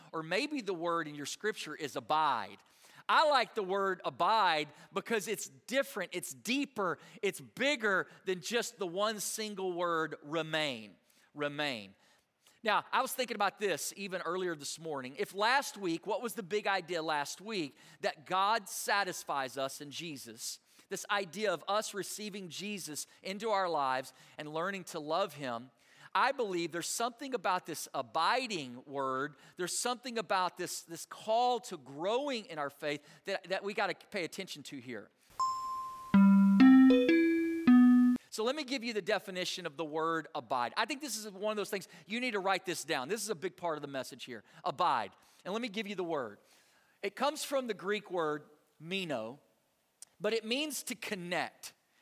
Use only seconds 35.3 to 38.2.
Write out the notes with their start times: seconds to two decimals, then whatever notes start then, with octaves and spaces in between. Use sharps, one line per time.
35.40 C6
36.14 G3
36.60 C4
36.90 B4
37.09 E4
37.67 B3